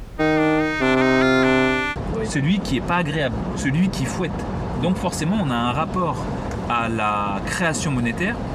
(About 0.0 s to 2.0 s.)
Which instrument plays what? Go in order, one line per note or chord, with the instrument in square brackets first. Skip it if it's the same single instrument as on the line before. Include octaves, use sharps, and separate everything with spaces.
[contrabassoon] D#3 [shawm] D#4
[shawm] D4
D#4
[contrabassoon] C3 [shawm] D4
[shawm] D4
D#4
F4
D4